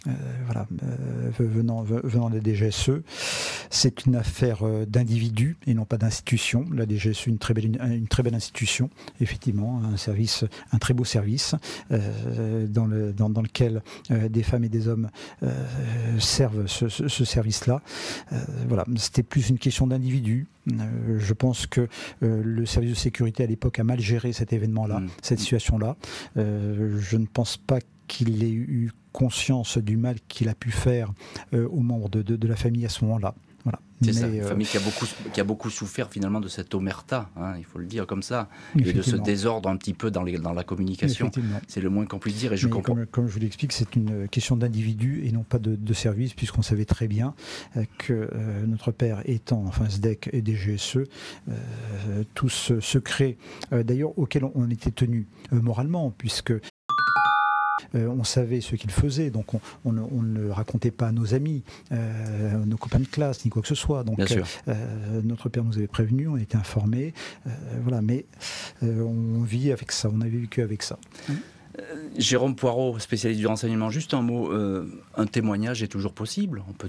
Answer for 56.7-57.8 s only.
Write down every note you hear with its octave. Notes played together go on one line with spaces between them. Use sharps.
D6
F#6
F6
G#5
D#6